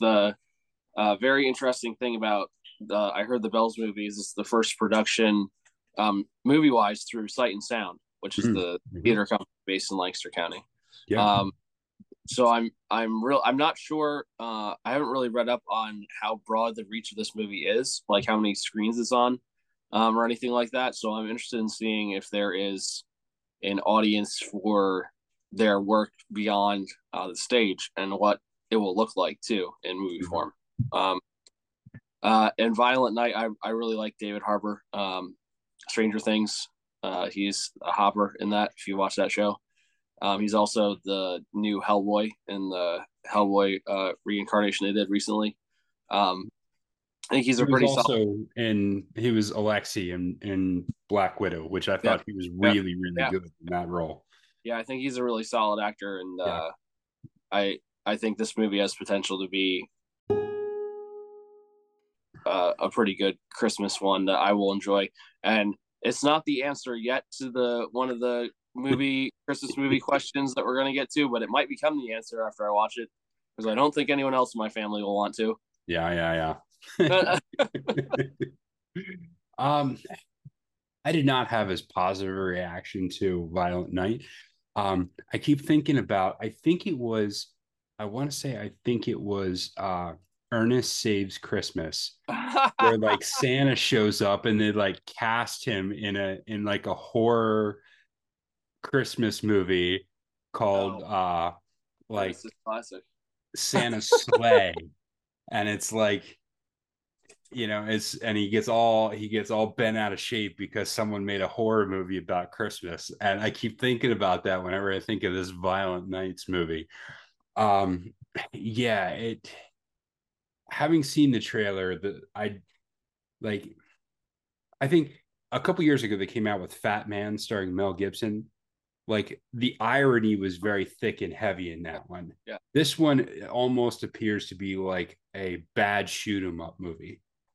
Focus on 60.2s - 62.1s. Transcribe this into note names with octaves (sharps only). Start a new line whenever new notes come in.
G#4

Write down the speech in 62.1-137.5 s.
uh, a pretty good Christmas one that I will enjoy. And it's not the answer yet to the one of the movie Christmas movie questions that we're going to get to, but it might become the answer after I watch it because I don't think anyone else in my family will want to. Yeah, yeah, yeah. um, I did not have as positive a reaction to Violent Night. Um, I keep thinking about. I think it was I want to say I think it was uh Ernest Saves Christmas, where like Santa shows up and they like cast him in a in like a horror Christmas movie called oh. uh like classic Santa's sleigh. and it's like you know, it's and he gets all he gets all bent out of shape because someone made a horror movie about Christmas. And I keep thinking about that whenever I think of this Violent Nights movie um, yeah, it. Having seen the trailer, that I like. I think a couple years ago they came out with Fat Man starring Mel Gibson. Like the irony was very thick and heavy in that one. Yeah. This one almost appears to be like a bad shoot 'em up movie.